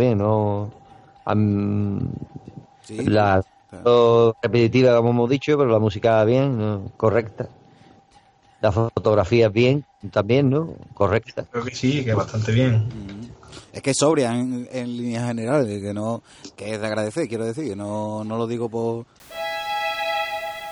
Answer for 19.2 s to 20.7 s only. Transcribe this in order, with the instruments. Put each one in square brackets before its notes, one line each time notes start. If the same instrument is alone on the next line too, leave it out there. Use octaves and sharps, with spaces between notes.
[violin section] E5 G#5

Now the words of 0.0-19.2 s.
bien, ¿no? Sí. la repetitiva, como hemos dicho, pero la música bien, ¿no? correcta. La fotografía bien, también, ¿no? Correcta. Creo que sí, que bastante bien. Es que es sobria en, en líneas generales, que no que es de agradecer, quiero decir, no, no lo digo por